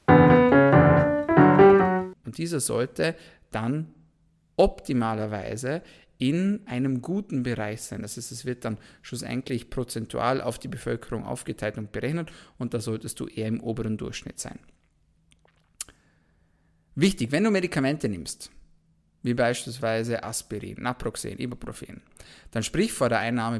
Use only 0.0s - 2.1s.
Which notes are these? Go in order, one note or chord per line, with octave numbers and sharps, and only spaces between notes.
F#1 E2 D3 B3
B3
C#3 C#4
F#1 E2 D3 D4
E4
G1 G2 D3 F#3 F#4
G3 G4
G4
F#3 F#4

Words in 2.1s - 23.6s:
Und dieser sollte dann optimalerweise in einem guten Bereich sein. Das heißt, es wird dann schlussendlich prozentual auf die Bevölkerung aufgeteilt und berechnet und da solltest du eher im oberen Durchschnitt sein. Wichtig, wenn du Medikamente nimmst, wie beispielsweise Aspirin, Naproxen, Ibuprofen, dann sprich vor der Einnahme